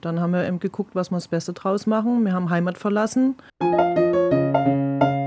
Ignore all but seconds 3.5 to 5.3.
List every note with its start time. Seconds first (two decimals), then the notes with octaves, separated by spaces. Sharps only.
3.61 F3 G#5
3.72 D#5
3.78 F5
3.96 F3 D#5
4.13 C#5
4.31 C#3 D#5
4.54 F5
4.65 C#3
5.01 C#3 F5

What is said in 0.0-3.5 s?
Dann haben wir eben geguckt, was wir das Beste draus machen. Wir haben Heimat verlassen,